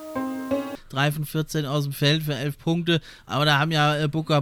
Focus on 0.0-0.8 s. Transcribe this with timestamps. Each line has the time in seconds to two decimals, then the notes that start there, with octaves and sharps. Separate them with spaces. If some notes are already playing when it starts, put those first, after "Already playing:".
Already playing: D#4
0.15 C4
0.51 C#4